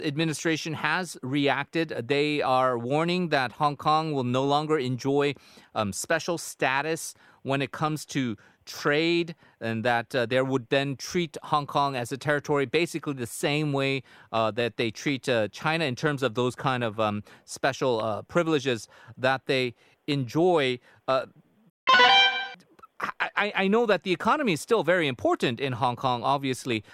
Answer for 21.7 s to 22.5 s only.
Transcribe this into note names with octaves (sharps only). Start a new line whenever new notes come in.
C5
F#5
B4
F#5
G5